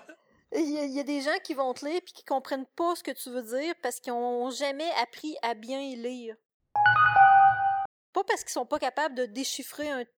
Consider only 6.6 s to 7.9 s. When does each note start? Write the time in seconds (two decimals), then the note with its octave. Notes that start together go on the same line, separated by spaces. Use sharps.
6.76 G#5
6.86 F#6
6.96 D#6
7.06 F#6
7.16 G5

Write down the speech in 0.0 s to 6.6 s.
il y, a, il y a des gens qui vont te lire puis qui comprennent pas ce que tu veux dire parce qu'ils ont jamais appris à bien lire.